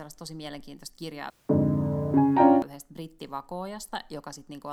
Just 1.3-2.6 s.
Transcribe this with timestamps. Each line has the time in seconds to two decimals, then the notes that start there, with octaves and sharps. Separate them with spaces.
1.49 F2 G#2 D3
2.14 C#3 G#5
2.37 C#4 D4 F4 G5 A#5